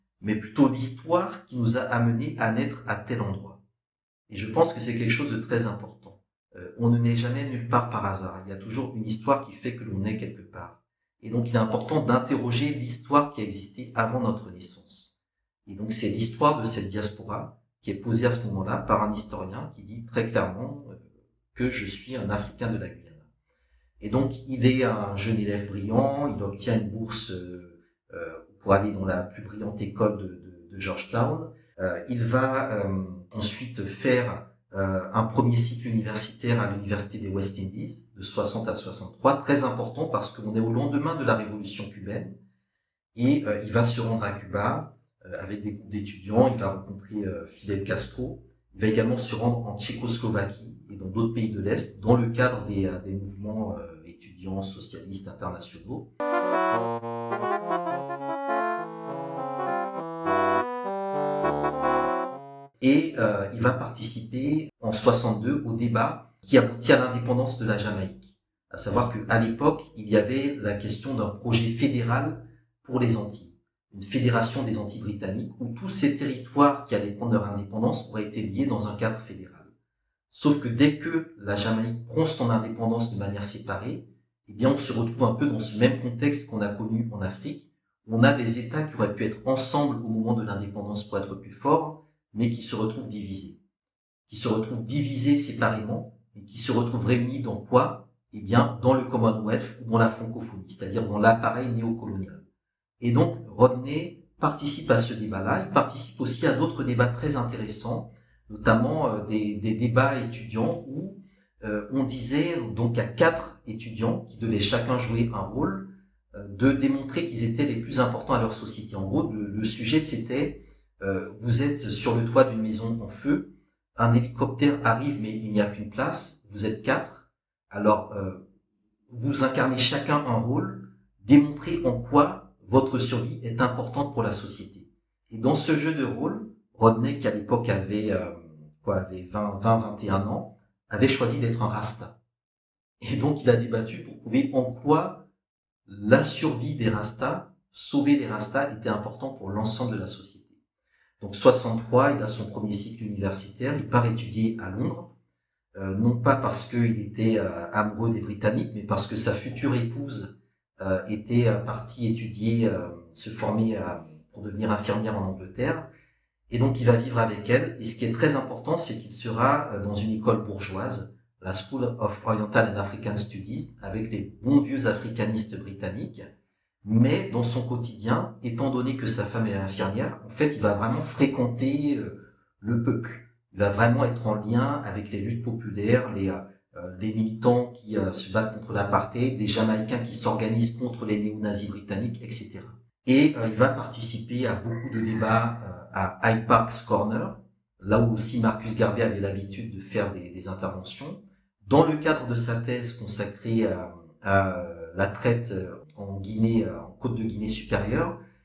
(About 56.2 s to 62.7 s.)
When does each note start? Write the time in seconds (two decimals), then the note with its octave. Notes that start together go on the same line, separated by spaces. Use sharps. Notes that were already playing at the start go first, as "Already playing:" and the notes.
Already playing: B3 D4
56.32 F4
56.43 F#3
56.52 E4 F#4
56.72 A#2
57.01 A#2
57.31 G#3 F4 G4
57.42 F#4
57.50 F4 G4
57.61 F3
57.70 E4 F#4
57.86 E4
57.90 C#3 F4
58.09 F4
58.20 C#4
58.28 E4
58.48 A3 F4
58.78 E3
59.07 C#3
59.36 C4
59.58 F#4
59.66 G3 F4
59.96 E3
60.25 G2 E4 F#4
60.54 B3
60.84 G3
61.13 D3
61.43 D2 E4 F#4
61.63 E4 F#4
61.72 C4
61.82 E4 F#4
62.03 F#3
62.31 C#3